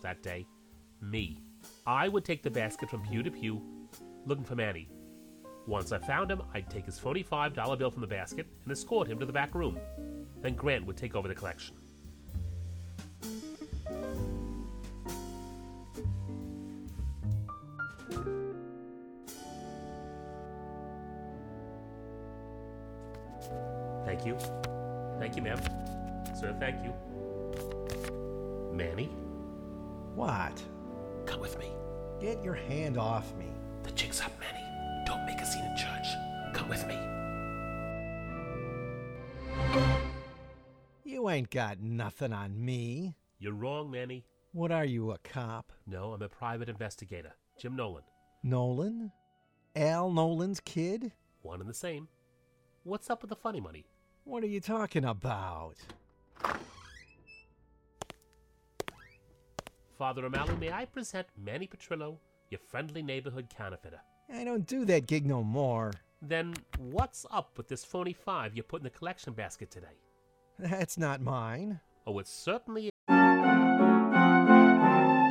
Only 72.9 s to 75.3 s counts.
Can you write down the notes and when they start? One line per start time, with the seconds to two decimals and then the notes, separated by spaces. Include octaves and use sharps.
73.08 F#3 A#3 C#4 A5
73.42 F3 A3 C4 F#5
73.78 F#3 A3 C#4
74.11 F3 C4 F#5
74.46 F3 A3 C4 F#5
74.80 D#3 F#3 C4 A5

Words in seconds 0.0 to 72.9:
that day me. I would take the basket from pew to pew, looking for Manny. Once I found him, I'd take his phony $5 bill from the basket and escort him to the back room. Then Grant would take over the collection. Thank you. Thank you, ma'am. Sir, thank you. Manny, What? Your hand off me. The jig's up, Manny. Don't make a scene in church. Come with me. You ain't got nothing on me. You're wrong, Manny. What are you, a cop? No, I'm a private investigator. Jim Nolan. Nolan? Al Nolan's kid? One and the same. What's up with the funny money? What are you talking about? Father O'Malley, may I present Manny Petrillo your friendly neighborhood counterfeiter? I don't do that gig no more. Then what's up with this phony five you put in the collection basket today? That's not mine. Oh, it certainly